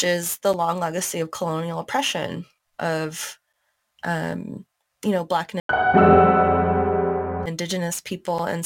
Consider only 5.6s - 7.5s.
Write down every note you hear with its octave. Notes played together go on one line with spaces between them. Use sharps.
F#5 F#6
F2 G3 G#3 F#5 E6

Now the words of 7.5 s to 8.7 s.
Indigenous people and